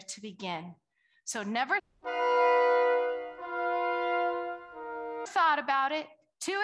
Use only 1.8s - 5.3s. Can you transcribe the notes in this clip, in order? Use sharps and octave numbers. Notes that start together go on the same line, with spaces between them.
D#4 F#4 B4 F5
F4 B4 F5
D#4 A#4 F5